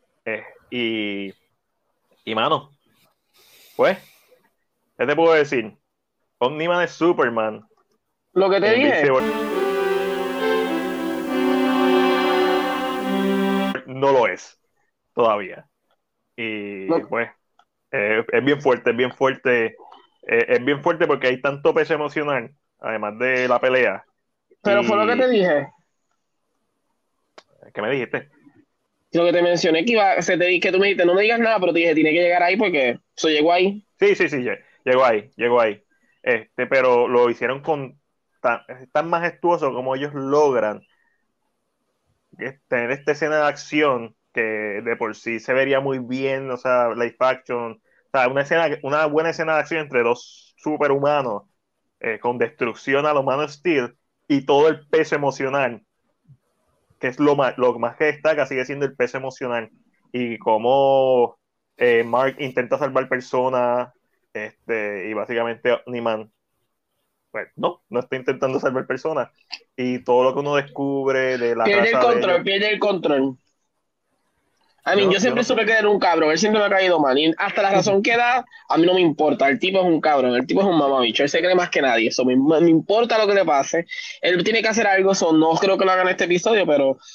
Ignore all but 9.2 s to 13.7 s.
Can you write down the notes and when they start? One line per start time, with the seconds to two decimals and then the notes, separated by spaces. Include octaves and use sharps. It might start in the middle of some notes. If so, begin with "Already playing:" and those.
Already playing: A3 D4
9.51 F#3 C4 G4 B4
10.39 A4 C5
10.68 E4
10.97 E4
11.26 F#3 C4 D4 F#4
13.02 G3 C4